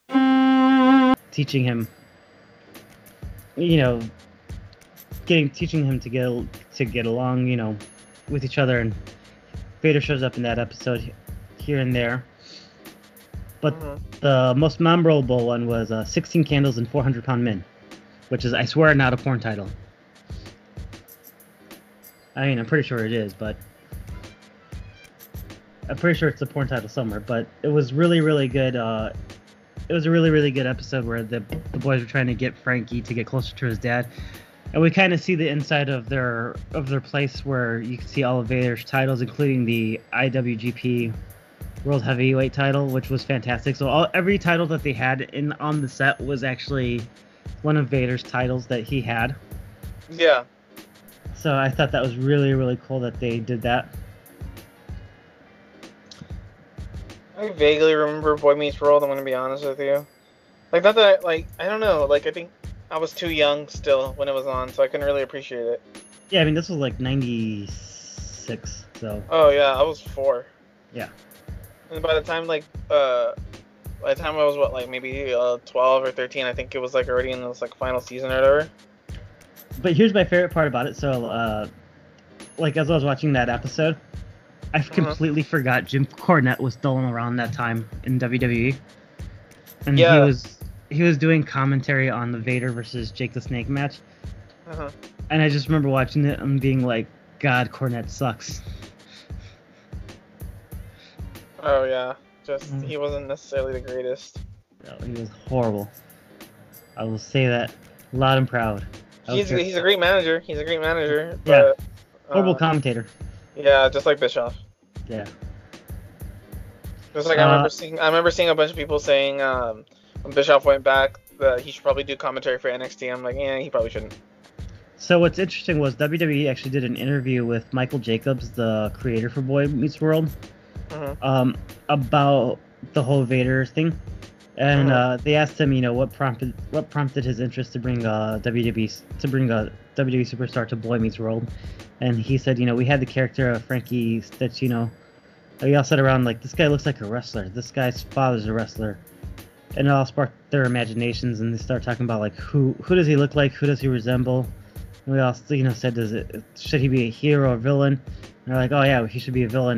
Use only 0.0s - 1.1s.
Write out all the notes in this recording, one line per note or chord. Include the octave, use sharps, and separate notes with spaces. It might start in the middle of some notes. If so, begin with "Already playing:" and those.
C4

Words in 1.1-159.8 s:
teaching him, you know, getting teaching him to get to get along, you know, with each other. And Vader shows up in that episode here and there. But Mhm. the most memorable one was uh, 16 Candles and 400 Pound Men, which is, I swear, not a porn title. I mean, I'm pretty sure it is, but I'm pretty sure it's a porn title somewhere. But it was really, really good. Uh, it was a really, really good episode where the the boys were trying to get Frankie to get closer to his dad, and we kind of see the inside of their of their place where you can see all of Vader's titles, including the IWGP World Heavyweight title, which was fantastic. So all every title that they had in on the set was actually one of Vader's titles that he had. Yeah. So I thought that was really, really cool that they did that. I vaguely remember Boy Meets World. I'm gonna be honest with you. Like not that I, like I don't know. Like I think I was too young still when it was on, so I couldn't really appreciate it. Yeah, I mean this was like '96, so Oh yeah, I was four. Yeah. And by the time like uh, by the time I was what like maybe uh 12 or 13, I think it was like already in this like final season or whatever. but here's my favorite part about it. So, uh, like as I was watching that episode, I Uh-huh. completely forgot Jim Cornette was still around that time in WWE, and Yeah. he was he was doing commentary on the Vader versus Jake the Snake match, Uh-huh. and I just remember watching it and being like, "God, Cornette sucks." Oh yeah. Just Mm. he wasn't necessarily the greatest. No, he was horrible. I will say that loud and proud. I He's he's a great manager. He's a great manager. Yeah. Horrible uh, commentator. Yeah, just like Bischoff. Yeah. Just like I Uh, remember seeing, I remember seeing a bunch of people saying um, Bischoff went back that he should probably do commentary for NXT. I'm like, yeah, he probably shouldn't. So what's interesting was WWE actually did an interview with Michael Jacobs, the creator for Boy Meets World, Mhm. um, about the whole Vader thing, and Mhm. uh, they asked him, you know, what prompted what prompted his interest to bring uh, WWE to bring a WWE superstar to Boy Meets World, and he said, you know, we had the character of Frankie Stechino. We all said around like this guy looks like a wrestler. This guy's father's a wrestler. And it all sparked their imaginations, and they start talking about like who who does he look like, who does he resemble, and we all you know said, does it should he be a hero or villain? And they're like, oh yeah, he should be a villain.